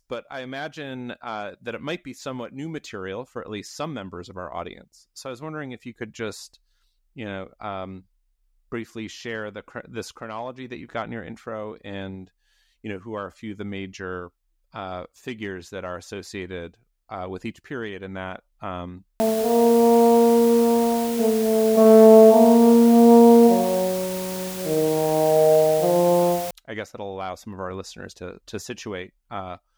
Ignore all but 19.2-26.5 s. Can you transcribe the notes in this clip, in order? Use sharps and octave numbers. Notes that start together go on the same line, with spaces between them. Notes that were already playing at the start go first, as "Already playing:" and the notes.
Already playing: A3
A#3
A3
A3
A#3
F#3
D#3
F3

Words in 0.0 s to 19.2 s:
But I imagine uh, that it might be somewhat new material for at least some members of our audience. So I was wondering if you could just, you know, um, briefly share the this chronology that you've got in your intro, and you know, who are a few of the major uh, figures that are associated uh, with each period, and that um,